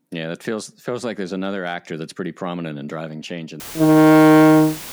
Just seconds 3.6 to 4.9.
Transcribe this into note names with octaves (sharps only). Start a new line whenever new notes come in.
D#3